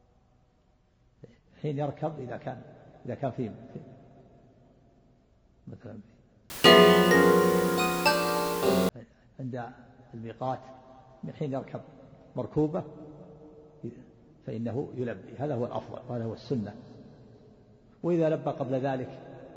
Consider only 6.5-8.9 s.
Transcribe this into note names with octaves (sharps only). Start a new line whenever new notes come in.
F#2 F3 B3 G#4 B4 E5 A5
C#4 G#4 A#4 A#6
F#5 D#6
D4 A5 G6
F#2 C3